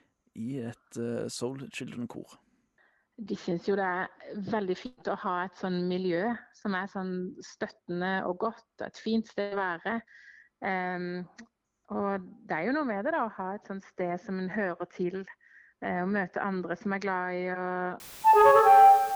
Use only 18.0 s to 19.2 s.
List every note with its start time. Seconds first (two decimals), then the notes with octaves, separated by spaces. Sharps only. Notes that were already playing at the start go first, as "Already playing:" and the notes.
18.25 A5
18.35 G#4
18.45 C#5
18.55 A4
18.65 G5